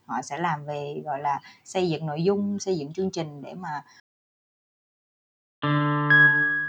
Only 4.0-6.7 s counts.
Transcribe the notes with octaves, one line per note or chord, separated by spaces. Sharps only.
D3
G#6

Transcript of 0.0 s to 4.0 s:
họ sẽ làm về gọi là xây dựng nội dung xây dựng chương trình để mà